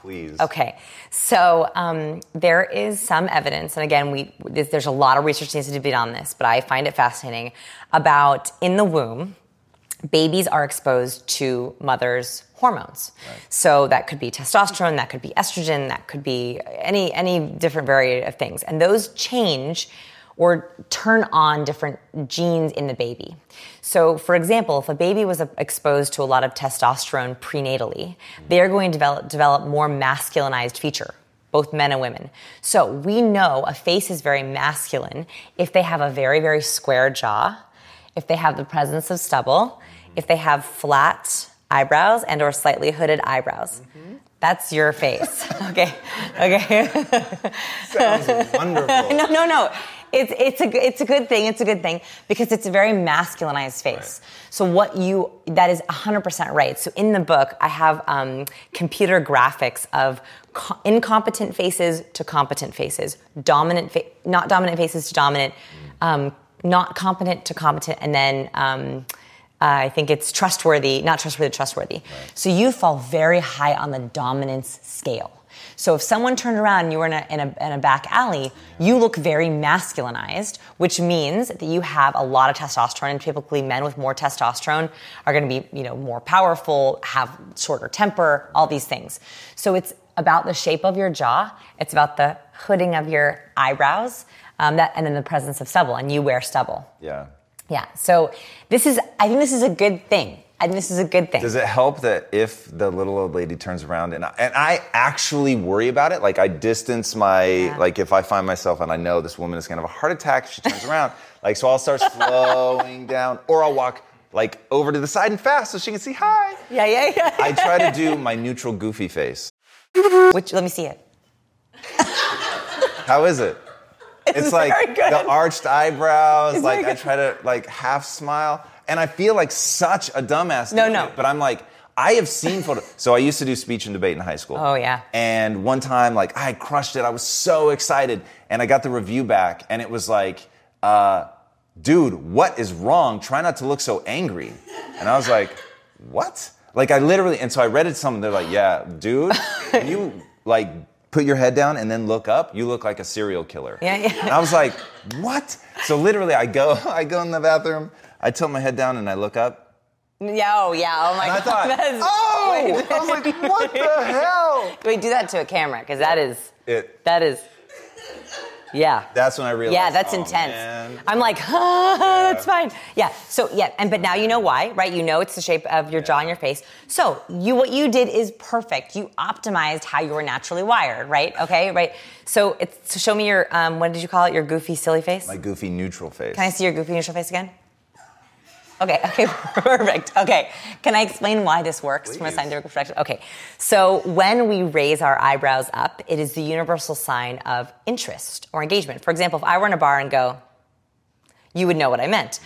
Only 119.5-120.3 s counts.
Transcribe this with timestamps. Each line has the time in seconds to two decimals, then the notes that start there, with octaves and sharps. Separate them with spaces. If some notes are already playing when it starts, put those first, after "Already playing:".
119.96 F#4
120.03 G#4
120.10 F#4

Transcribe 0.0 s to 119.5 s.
Please. Okay. So um, there is some evidence, and again, we there's there's a lot of research needs to be done on this, but I find it fascinating about in the womb. Babies are exposed to mother's hormones. So that could be testosterone, that could be estrogen, that could be any any different variety of things. And those change or turn on different genes in the baby. So, for example, if a baby was uh, exposed to a lot of testosterone prenatally, they're going to develop, develop more masculinized feature, both men and women. So, we know a face is very masculine if they have a very, very square jaw, if they have the presence of stubble, if they have flat eyebrows and or slightly hooded eyebrows. That's your face. okay. Okay. Sounds wonderful. no, no, no. It's it's a it's a good thing. It's a good thing because it's a very masculinized face. So what you that is 100% right. So in the book, I have um, computer graphics of co- incompetent faces to competent faces, dominant fa- not dominant faces to dominant, um, not competent to competent, and then. Um, uh, I think it's trustworthy, not trustworthy, trustworthy. So you fall very high on the dominance scale. So if someone turned around and you were in a, in a, in a back alley, you look very masculinized, which means that you have a lot of testosterone. And typically, men with more testosterone are going to be, you know, more powerful, have shorter temper, all these things. So it's about the shape of your jaw. It's about the hooding of your eyebrows, um, that, and then the presence of stubble. And you wear stubble. Yeah. Yeah. So this is, I think this is a good thing. Think this is a good thing. Does it help that if the little old lady turns around and I, and I actually worry about it, like I distance my, like if I find myself and I know this woman is to have a heart attack she turns around, like so I'll start slowing down or I'll walk like over to the side and fast so she can see hi. yeah, yeah, yeah. I try to do my neutral goofy face.